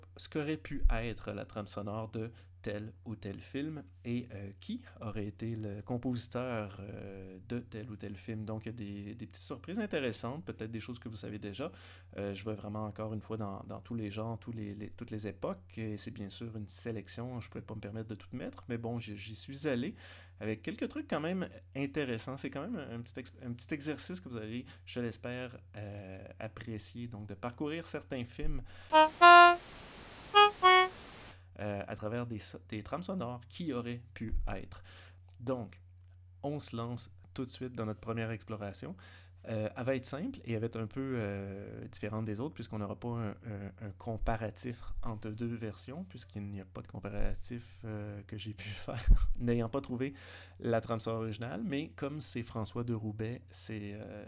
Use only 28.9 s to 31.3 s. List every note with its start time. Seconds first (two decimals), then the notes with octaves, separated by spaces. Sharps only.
28.94 D#4
29.22 F4
30.36 G#4
30.64 F#4